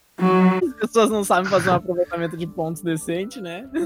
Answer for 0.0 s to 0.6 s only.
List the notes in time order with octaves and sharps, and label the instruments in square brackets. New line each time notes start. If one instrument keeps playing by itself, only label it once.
[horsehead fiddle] F#3